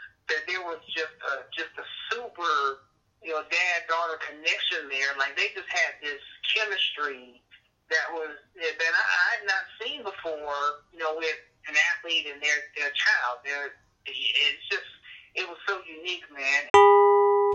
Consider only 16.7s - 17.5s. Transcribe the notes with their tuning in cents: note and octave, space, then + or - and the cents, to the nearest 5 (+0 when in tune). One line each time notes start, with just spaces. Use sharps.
G#4 -35 B5 +0